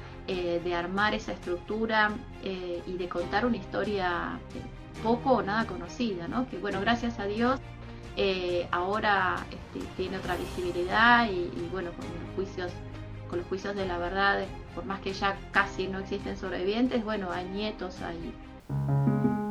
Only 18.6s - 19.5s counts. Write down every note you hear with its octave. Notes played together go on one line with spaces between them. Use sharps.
C#2
C#3
G#3
G#3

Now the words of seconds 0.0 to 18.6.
de armar esa estructura y de contar una historia poco o nada conocida, ¿no? Que bueno, gracias a Dios eh, ahora este, tiene otra visibilidad y, bueno, con los juicios con los juicios de la verdad, por más que ya casi no existen sobrevivientes, bueno, hay nietos, hay,